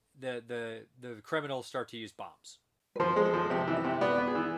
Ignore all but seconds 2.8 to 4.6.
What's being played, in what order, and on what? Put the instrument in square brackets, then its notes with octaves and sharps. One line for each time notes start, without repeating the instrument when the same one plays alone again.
[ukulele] B4
[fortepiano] F3 [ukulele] C5
[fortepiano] G#3
[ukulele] A4
[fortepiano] F3
[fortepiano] C3 [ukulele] E5
[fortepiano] E3
[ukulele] E5
[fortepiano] C3
[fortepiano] B3 [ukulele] D5
[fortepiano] B3
[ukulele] G#4
[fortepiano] E3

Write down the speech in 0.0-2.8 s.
the the the criminals start to use bombs.